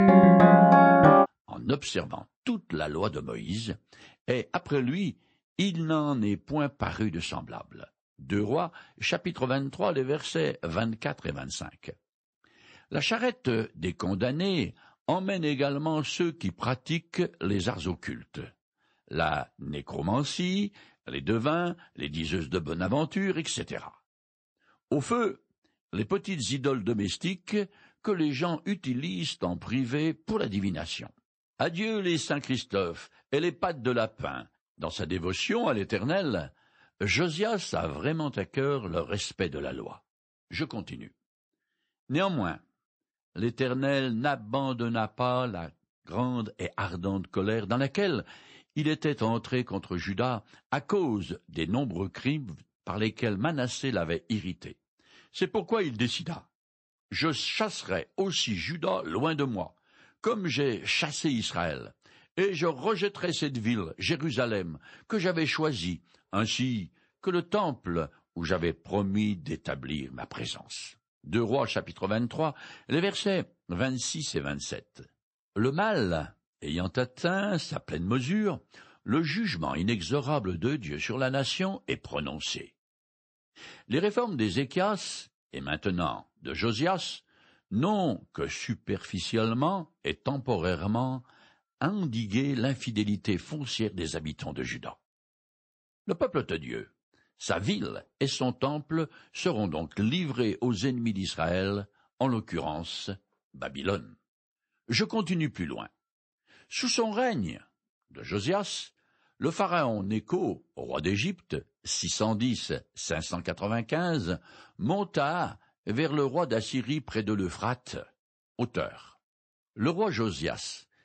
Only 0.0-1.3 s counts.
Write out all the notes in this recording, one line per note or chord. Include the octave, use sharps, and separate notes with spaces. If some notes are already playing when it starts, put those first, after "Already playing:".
Already playing: G3 F4
F#3 C#4
F3
F3 G#3
C#4
D#3 G3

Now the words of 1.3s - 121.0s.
en observant toute la loi de Moïse, et après lui, il n'en est point paru de semblable. Deux rois, chapitre 23, les versets 24 et 25. La charrette des condamnés emmène également ceux qui pratiquent les arts occultes. la nécromancie, les devins, les diseuses de bonne aventure, etc. Au feu, les petites idoles domestiques que les gens utilisent en privé pour la divination. Adieu les Saint Christophe et les pattes de lapin. Dans sa dévotion à l'Éternel, Josias a vraiment à cœur le respect de la loi. Je continue. Néanmoins, l'Éternel n'abandonna pas la grande et ardente colère dans laquelle il était entré contre Judas à cause des nombreux crimes par lesquels Manassé l'avait irrité. C'est pourquoi il décida. Je chasserai aussi Judas loin de moi, comme j'ai chassé Israël, et je rejetterai cette ville, Jérusalem, que j'avais choisie, ainsi que le temple où j'avais promis d'établir ma présence. Deux Rois chapitre 23, les versets 26 et 27. Le mal ayant atteint sa pleine mesure, le jugement inexorable de Dieu sur la nation est prononcé. Les réformes d'Ézéchias et maintenant de Josias n'ont que superficiellement et temporairement endigué l'infidélité foncière des habitants de Juda. Le peuple de Dieu, sa ville et son temple seront donc livrés aux ennemis d'Israël, en l'occurrence Babylone. Je continue plus loin. Sous son règne de Josias, le pharaon Nécho, roi d'Égypte, 610-595, monta vers le roi d'Assyrie près de l'Euphrate, hauteur. Le roi Josias